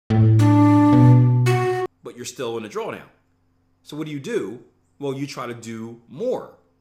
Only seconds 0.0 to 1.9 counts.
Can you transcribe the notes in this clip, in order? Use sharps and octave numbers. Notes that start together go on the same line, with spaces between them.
A2
D4
B2
F#4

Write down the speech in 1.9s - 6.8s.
but you're still in a drawdown. So what do you do? Well, you try to do more.